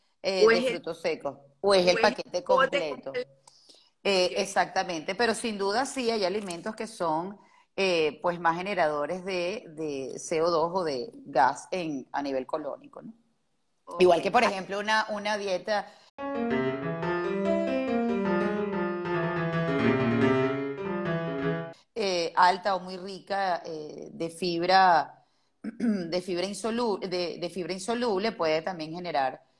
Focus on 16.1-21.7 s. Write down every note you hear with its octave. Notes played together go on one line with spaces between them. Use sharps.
C#4
A#3
C3
C#3
E3
F3
G3
E4
C4
A#3
G3
F3
G#3
G3
F3
F3
E3
F3
E3
E3
C#3
A#2
C3
A#2
C#3
C3
C#3
G3
F3
E3
C#3
C#3
E3